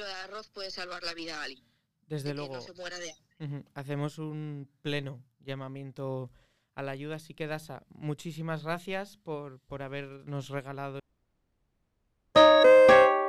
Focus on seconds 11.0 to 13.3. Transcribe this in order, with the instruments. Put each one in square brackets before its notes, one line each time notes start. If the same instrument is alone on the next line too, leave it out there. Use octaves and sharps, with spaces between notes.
[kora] D#4 [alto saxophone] C#5
[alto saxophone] C5
[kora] G4 C#5